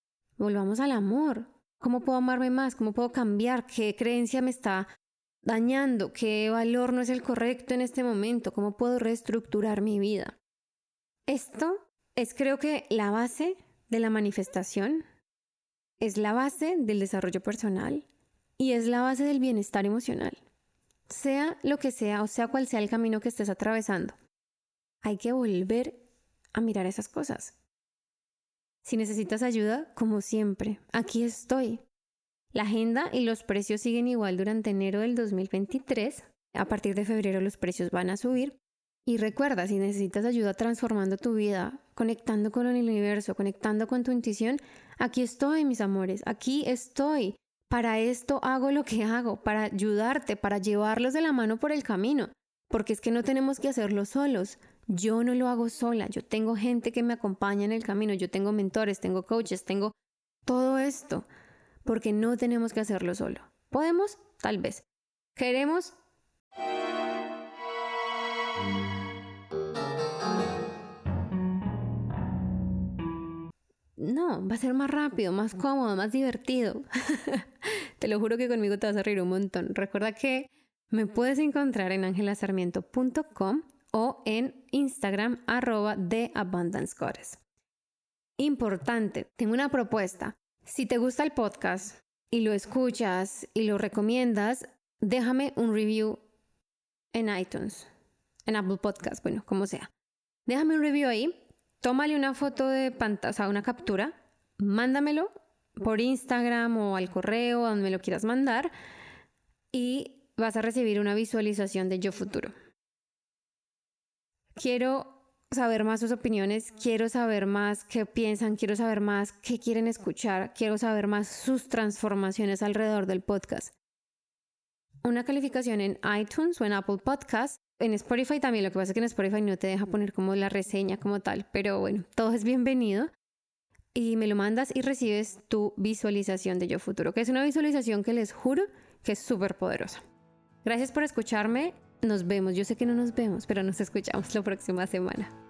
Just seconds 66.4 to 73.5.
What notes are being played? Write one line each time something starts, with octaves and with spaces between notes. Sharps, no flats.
A#3 D#4 F4 F#4 E5 G5
A#3 E5 F#5 B5 C#6
G2 G#6
D#2
C#3 D4 A#4 D5 E5
D#3 A4 C5
F#3 A3 D#4 F4 G#4 C5
F2 G#2 D#3 D#4 D#5 C#6
A1 F2
F#3
D#1 G#3
F1 B1
E3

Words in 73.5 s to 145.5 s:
No, va a ser más rápido, más cómodo, más divertido. Te lo juro que conmigo te vas a reír un montón. Recuerda que me puedes encontrar en angelasarmiento.com o en Instagram arroba de. Importante, tengo una propuesta. Si te gusta el podcast y lo escuchas y lo recomiendas, déjame un review en iTunes, en Apple Podcast, bueno, como sea. Déjame un review ahí, tómale una foto de pantalla, o sea, una captura, mándamelo por Instagram o al correo, donde me lo quieras mandar, y vas a recibir una visualización de Yo Futuro. Quiero saber más sus opiniones, quiero saber más qué piensan, quiero saber más qué quieren escuchar, quiero saber más sus transformaciones alrededor del podcast. Una calificación en iTunes o en Apple Podcast. En Spotify también, lo que pasa es que en Spotify no te deja poner como la reseña como tal, pero bueno, todo es bienvenido. Y me lo mandas y recibes tu visualización de Yo Futuro, que es una visualización que les juro que es súper poderosa. Gracias por escucharme. Nos vemos. Yo sé que no nos vemos, pero nos escuchamos la próxima semana.